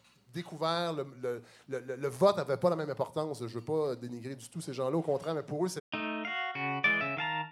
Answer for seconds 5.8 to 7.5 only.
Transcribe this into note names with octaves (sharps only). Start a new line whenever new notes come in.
A3 D#4
F#4 F5
C#3 F#4
E3 G#3 D5
C#3 E5
D#3 F5 A5 A#5